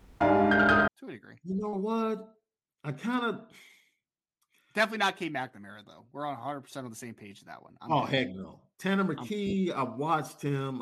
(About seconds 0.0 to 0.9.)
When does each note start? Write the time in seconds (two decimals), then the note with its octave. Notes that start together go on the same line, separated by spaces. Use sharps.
0.21 G#2 G3 D4 F5 G#5
0.51 G6
0.59 F6
0.69 D#6 G6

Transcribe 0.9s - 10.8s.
To a degree. You know what? I kind of Definitely not Cade McNamara, though. We're on 100% on the same page in that one. I'm oh, heck no. Tanner McKee, I watched him.